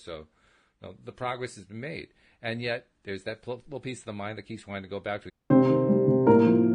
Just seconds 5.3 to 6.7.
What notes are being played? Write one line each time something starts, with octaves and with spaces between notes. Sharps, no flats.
C3 C4 C5
D#3
G3
C3
A2 A#3 A#4
F3